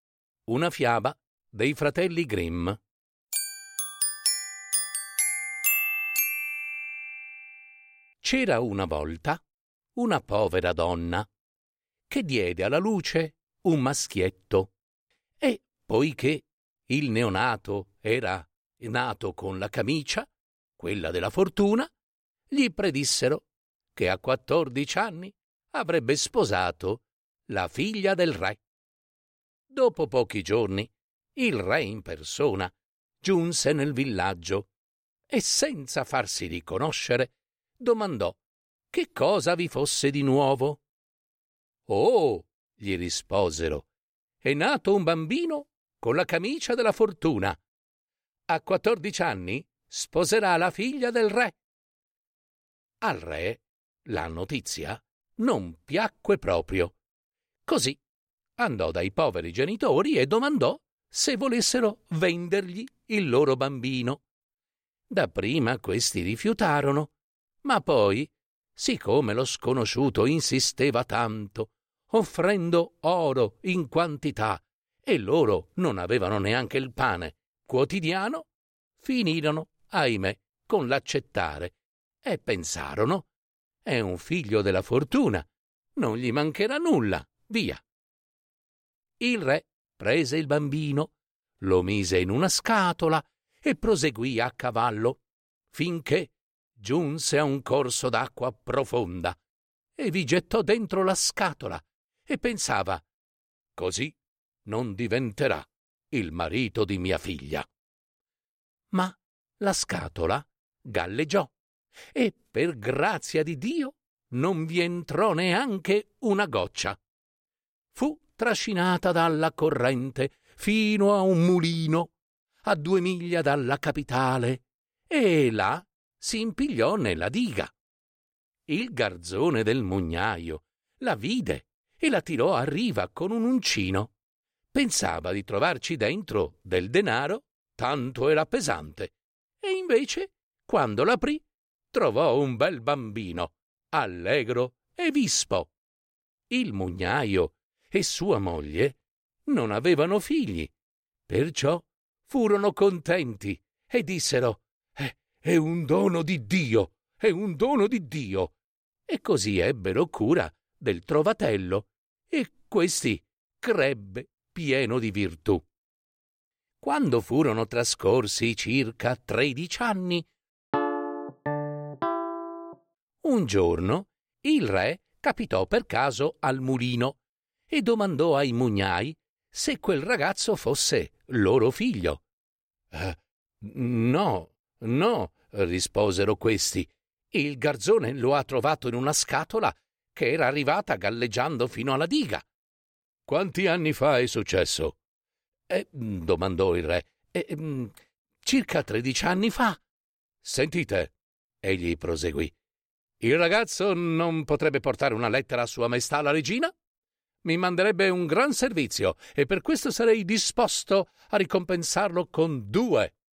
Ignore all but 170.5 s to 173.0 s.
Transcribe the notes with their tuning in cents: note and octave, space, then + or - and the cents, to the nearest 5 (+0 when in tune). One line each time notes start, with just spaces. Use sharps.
D4 -25 F4 +0 A4 -40
D3 +0 D5 +0 A5 +0
E4 +30 G4 +0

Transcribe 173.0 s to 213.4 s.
un giorno il re capitò per caso al mulino e domandò ai mugnai se quel ragazzo fosse loro figlio. Eh, no, no, risposero questi, il garzone lo ha trovato in una scatola che era arrivata galleggiando fino alla diga. Quanti anni fa è successo? Eh, domandò il re. Eh, circa tredici anni fa. Sentite, egli proseguì. Il ragazzo non potrebbe portare una lettera a Sua Maestà la Regina? Mi manderebbe un gran servizio e per questo sarei disposto a ricompensarlo con due